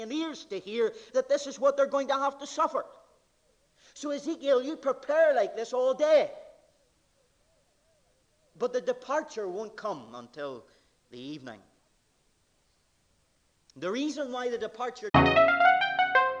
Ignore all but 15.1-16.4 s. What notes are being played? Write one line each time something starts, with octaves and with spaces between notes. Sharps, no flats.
E2 C#3 F#3 D#5
D#5
E5
F5
F5
F#5
G5
F#5
C5